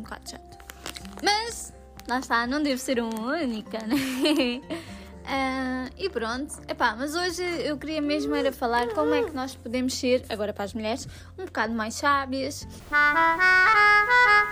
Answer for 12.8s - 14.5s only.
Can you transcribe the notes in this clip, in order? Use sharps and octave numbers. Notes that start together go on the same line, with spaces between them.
D4
E4
F#4
A4
G#4
B4
G#4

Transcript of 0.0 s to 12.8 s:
um bocado chato. Mas, lá está, não devo ser uma única, né? Uh, e pronto, epá, mas hoje eu queria mesmo era falar como é que nós podemos ser, agora para as mulheres, um bocado mais sábias